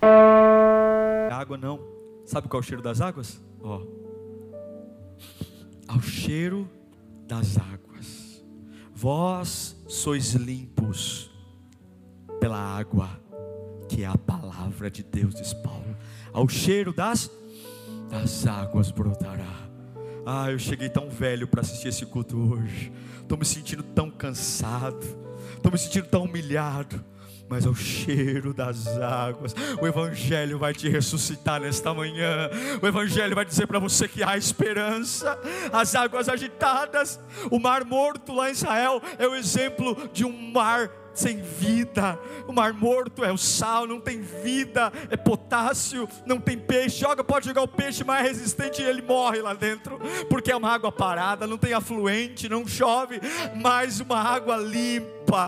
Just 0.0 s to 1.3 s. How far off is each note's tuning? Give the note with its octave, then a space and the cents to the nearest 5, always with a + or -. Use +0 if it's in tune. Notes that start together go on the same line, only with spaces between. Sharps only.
A3 -15